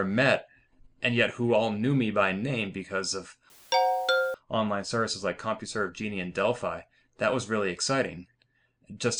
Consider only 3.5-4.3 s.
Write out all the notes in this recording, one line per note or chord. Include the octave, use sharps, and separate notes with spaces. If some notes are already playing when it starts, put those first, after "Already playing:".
C5 F#5 A#5
C5 F6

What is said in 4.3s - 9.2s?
online services like CompuServe, Genie, and Delphi. That was really exciting. Just